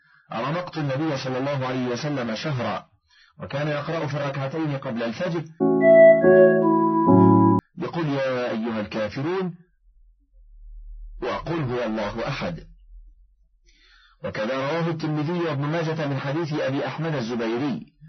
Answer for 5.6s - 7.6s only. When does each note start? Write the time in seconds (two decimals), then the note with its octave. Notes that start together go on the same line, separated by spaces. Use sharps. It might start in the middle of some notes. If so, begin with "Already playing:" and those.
Already playing: E3 A3 C#4 F#4
5.82 E5
6.23 E3 A3 F#4 C#5
6.64 E4
7.06 A2 F#3 C#4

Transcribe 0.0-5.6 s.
أرمقت النبي صلى الله عليه وسلم شهرا وكان يقرأ في الركعتين قبل الفجر